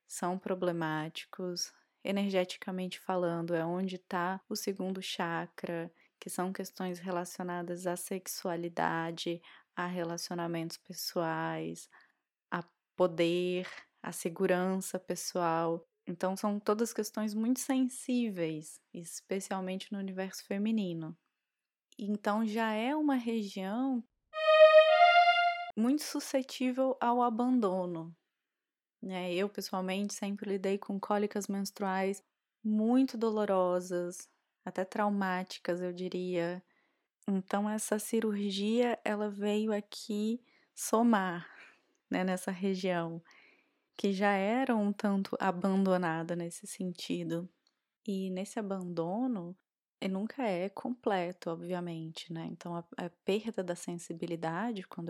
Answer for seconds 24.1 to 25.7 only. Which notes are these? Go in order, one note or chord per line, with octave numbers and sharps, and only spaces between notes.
D#5
F5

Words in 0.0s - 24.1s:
são problemáticos, energeticamente falando, é onde está o segundo chakra, que são questões relacionadas à sexualidade, a relacionamentos pessoais, a poder, a segurança pessoal. Então, são todas questões muito sensíveis, especialmente no universo feminino. Então, já é uma região